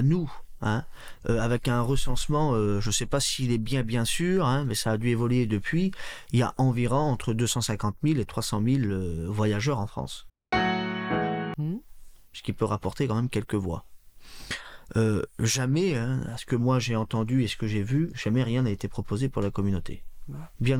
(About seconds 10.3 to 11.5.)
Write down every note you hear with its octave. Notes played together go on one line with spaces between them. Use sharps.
A2 F#3 F#4 F#5
A2 E3 G#3